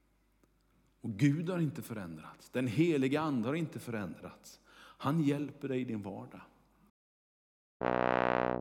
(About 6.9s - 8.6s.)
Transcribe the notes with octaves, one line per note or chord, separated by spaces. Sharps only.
B1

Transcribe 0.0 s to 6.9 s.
Och Gud har inte förändrats. Den heliga Ande har inte förändrats. Han hjälper dig i din vardag.